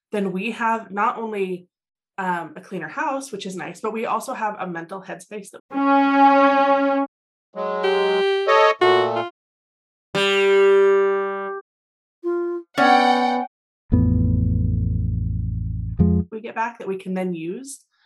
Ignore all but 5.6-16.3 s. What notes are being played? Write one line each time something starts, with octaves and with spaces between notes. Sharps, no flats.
C#4
F#3 G#3
G4
A4 C#5 D#5
A#2 A3 F#4
F4
G3
F4
B3 C#4 C#5 D5 F#5 G5
A1 F2 A2 B3
F2 F3 G#3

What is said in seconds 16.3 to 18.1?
we get back that we can then use